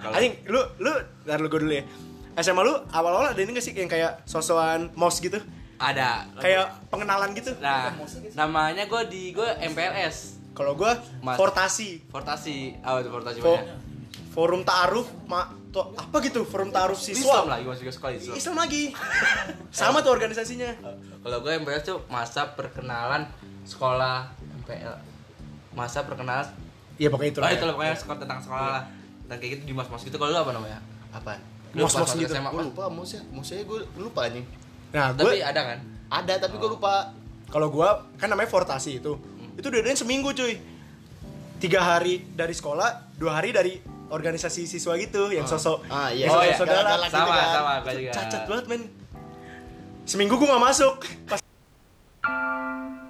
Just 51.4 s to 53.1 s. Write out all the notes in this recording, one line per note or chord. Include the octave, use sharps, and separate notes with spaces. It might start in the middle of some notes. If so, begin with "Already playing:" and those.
C4 E5 A5 D6 F6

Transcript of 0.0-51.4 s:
kalau- Anjing, lu, lu, ntar lu gue dulu ya SMA lu awal-awal ada ini gak sih yang kayak sosokan mos gitu? Ada. Kayak pengenalan gitu? Nah, namanya gua di gua MPLS. Kalau gue Mas. Fortasi Fortasi. Apa itu Fortasi Fo- namanya? Forum Ta'aruf ma, to, Apa gitu? Forum Ta'aruf Islam siswa lagi masuk ke sekolah Islam. Islam lagi Sama tuh organisasinya Kalau gue MPLS tuh masa perkenalan sekolah MPL. Masa perkenalan Iya pokoknya itu Oh lah itu lah pokoknya sekolah tentang sekolah lah. Dan kayak gitu di mas-mas gitu kalau lu apa namanya? Mos-mos pas masuk gitu. Gue lupa mosnya. Mosnya gue lupa anjing. Nah Tapi gue ada kan? Ada tapi gue lupa. Kalau gua kan namanya Fortasi itu. Itu diadain seminggu cuy. Tiga hari dari sekolah, dua hari dari organisasi siswa gitu yang sosok Ah, iya. yang Oh, iya. sosok saudara. Galak-galak gitu Sama, kan. sama juga. Cacat banget men. Seminggu gua nggak masuk pas